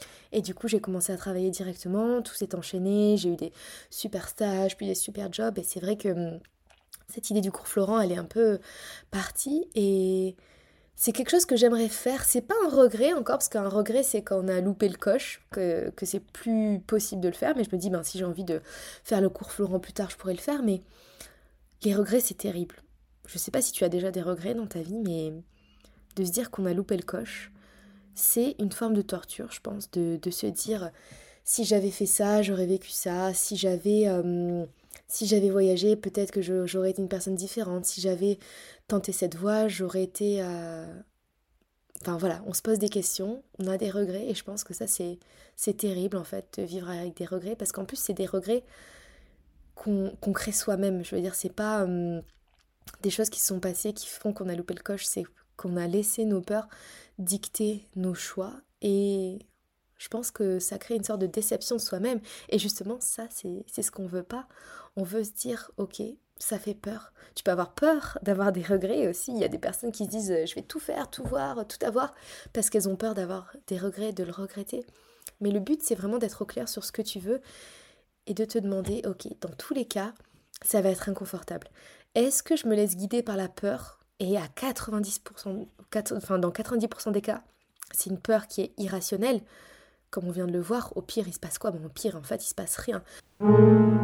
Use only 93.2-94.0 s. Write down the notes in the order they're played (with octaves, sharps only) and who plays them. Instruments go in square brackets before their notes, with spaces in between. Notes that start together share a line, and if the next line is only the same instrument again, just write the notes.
[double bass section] A#2 G#3 A3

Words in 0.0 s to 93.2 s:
Et du coup, j'ai commencé à travailler directement, tout s'est enchaîné, j'ai eu des super stages, puis des super jobs. Et c'est vrai que hum, cette idée du cours Florent, elle est un peu partie. Et c'est quelque chose que j'aimerais faire. C'est pas un regret encore, parce qu'un regret, c'est quand on a loupé le coche, que, que c'est plus possible de le faire. Mais je me dis, ben, si j'ai envie de faire le cours Florent plus tard, je pourrais le faire. Mais les regrets, c'est terrible. Je sais pas si tu as déjà des regrets dans ta vie, mais de se dire qu'on a loupé le coche, c'est une forme de torture, je pense, de, se dire si j'avais fait ça, j'aurais vécu ça, si j'avais euh, si j'avais voyagé, peut-être que j'aurais été une personne différente, si j'avais tenté cette voie, j'aurais été euh, Enfin voilà, on se pose des questions, on a des regrets et je pense que ça c'est terrible en fait de vivre avec des regrets parce qu'en plus c'est des regrets qu'on crée soi-même. Je veux dire, c'est pas hum, des choses qui se sont passées qui font qu'on a loupé le coche, c'est qu'on a laissé nos peurs dicter nos choix et je pense que ça crée une sorte de déception de soi-même. Et justement, ça, c'est ce qu'on veut pas. On veut se dire, ok, ça fait peur. Tu peux avoir peur d'avoir des regrets aussi. Il y a des personnes qui se disent, je vais tout faire, tout voir, tout avoir, parce qu'elles ont peur d'avoir des regrets, de le regretter. Mais le but, c'est vraiment d'être au clair sur ce que tu veux et de te demander, ok, dans tous les cas, ça va être inconfortable. Est-ce que je me laisse guider par la peur? Et à 90%, enfin dans 90% des cas, c'est une peur qui est irrationnelle. Comme on vient de le voir, au pire, il se passe quoi? Au pire, en fait, il se passe rien.